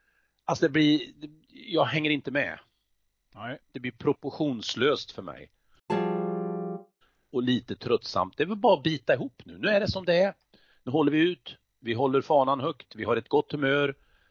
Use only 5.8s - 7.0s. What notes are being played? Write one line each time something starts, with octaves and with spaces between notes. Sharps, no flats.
F3 G3 F#4 G#4 A5